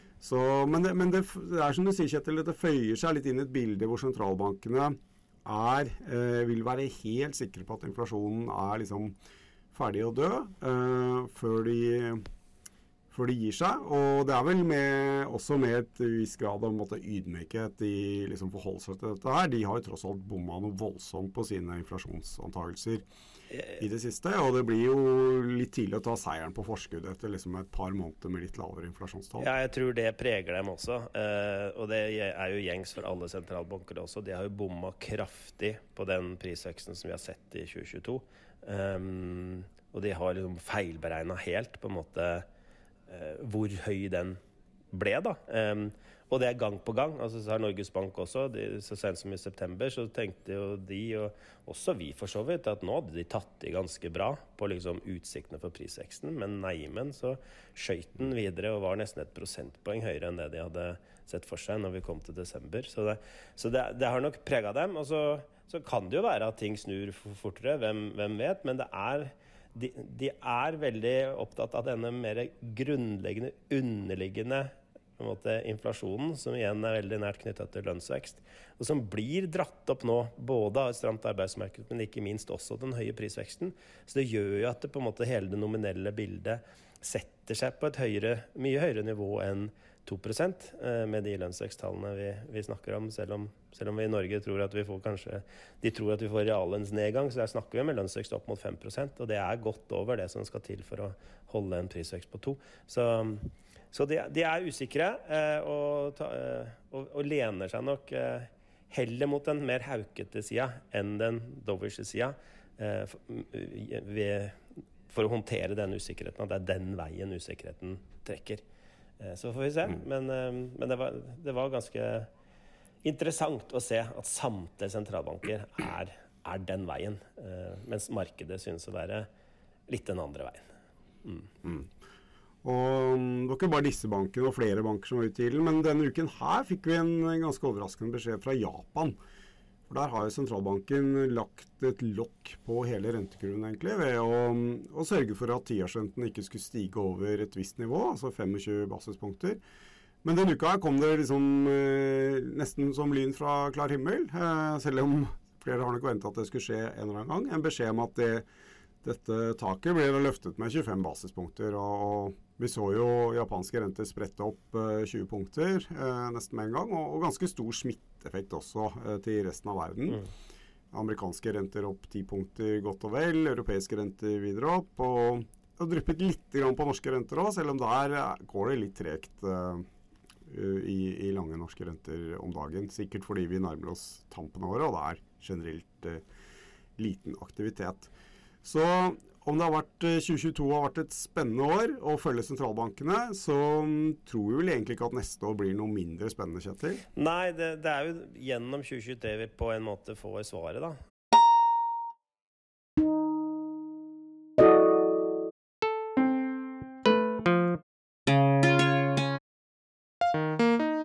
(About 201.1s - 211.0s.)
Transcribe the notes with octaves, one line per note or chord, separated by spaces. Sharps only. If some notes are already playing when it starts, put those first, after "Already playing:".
A#5
D#4
E4 F#4 A4 D5 D#5
A4
C4
A3 B4
F3
C#3
F4
C#5
C#4
F5
D#3
A#3
D#4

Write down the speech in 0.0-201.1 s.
Så, men, det, men det, det, er som du sier, Kjetil, det føyer seg litt inn i et bilde hvor sentralbankene er, eh, vil være helt sikre på at inflasjonen er liksom ferdig å dø eh, før de før de gir seg. Og det er vel med, også med et visst grad av måte, ydmykhet de liksom forholder seg til dette her. De har jo tross alt bomma noe voldsomt på sine inflasjonsantagelser i det siste. Og det blir jo litt tidlig å ta seieren på forskudd etter liksom et par måneder med litt lavere inflasjonstall. Ja, jeg tror det preger dem også. Uh, og det er jo gjengs for alle sentralbanker også. De har jo bomma kraftig på den prisveksten som vi har sett i 2022. Um, og de har liksom feilberegna helt på en måte Eh, hvor høy den ble, da. Um, og det er gang på gang. altså Så har Norges Bank også, de, så sent som i september, så tenkte jo de, og også vi for så vidt, at nå hadde de tatt i ganske bra på liksom utsiktene for prisveksten. Men neimen så skøyt den videre og var nesten et prosentpoeng høyere enn det de hadde sett for seg når vi kom til desember. Så det, så det, det har nok prega dem. Og så, så, kan det jo være at ting snur fortere, hvem, hvem vet. Men det er de, de, er veldig opptatt av denne mer grunnleggende, underliggende måte, inflasjonen, som igjen er veldig nært knytta til lønnsvekst, og som blir dratt opp nå både av et stramt arbeidsmarked, men ikke minst også den høye prisveksten. Så det gjør jo at det måte hele det nominelle bildet setter seg på et høyere, mye høyere nivå enn 2 eh, med de lønnsveksttallene vi, vi, snakker om selv, om. selv om vi i Norge tror at vi får kanskje De tror at vi får reallønnsnedgang, så der snakker vi med lønnsvekst opp mot 5% og det er godt over det som skal til for å holde en prisvekst på 2 Så, så de, de, er usikre eh, og, eh, og, og, lener seg nok heller mot den mer haukete sida enn den dovish sida for å håndtere den usikkerheten. At det er den veien usikkerheten trekker. Eh, så får vi se. Mm. Men, eh, men det, var, det, var, ganske interessant å se at samtlige sentralbanker er, er den veien. Eh, mens markedet synes å være litt den andre veien. Mm. Mm. Og mm, Det var ikke bare disse bankene og flere banker som var ute i ilden, men denne uken her fikk vi en ganske overraskende beskjed fra Japan for Der har jo sentralbanken lagt et lokk på hele rentekurven egentlig, ved å, å sørge for at tiårsrenten ikke skulle stige over et visst nivå, altså 25 basispunkter. Men denne uka kom det liksom eh, nesten som lyn fra klar himmel, eh, selv om flere har nok venta at det skulle skje en eller annen gang. En beskjed om at det, dette taket ble løftet med 25 basispunkter. og, og vi så jo japanske renter sprette opp 20 eh, punkter eh, nesten med en gang, og, og ganske stor smitteeffekt også eh, til resten av verden. Mm. Amerikanske renter opp 10 punkter godt og vel, europeiske renter videre opp. Og har dryppet litt på norske renter òg, selv om der går det litt tregt uh, i, i, lange norske renter om dagen. Sikkert fordi vi nærmer oss tampen av året, og det er generelt uh, liten aktivitet. Så om det har vært 2022 eh, har vært et spennende år å følge sentralbankene, så mm, tror vi vel egentlig ikke at neste år blir noe mindre spennende, Kjetil? Nei, det, det er jo gjennom 2023 vi på en måte får svaret, da.